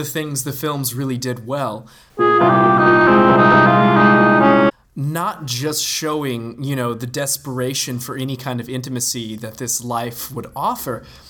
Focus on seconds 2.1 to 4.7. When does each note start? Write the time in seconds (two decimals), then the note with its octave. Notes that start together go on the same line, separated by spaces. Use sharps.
2.19 A#2 G#4
2.39 C2 F4
2.49 G4
2.64 A#2
2.78 D#4
2.85 A#2
3.07 G#3 C4
3.29 C2
3.37 D#4
3.51 C2
3.66 F4
3.74 G#3
3.96 G#3 D#4
4.18 A#2
4.40 G#3 C#4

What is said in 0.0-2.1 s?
the things the films really did well.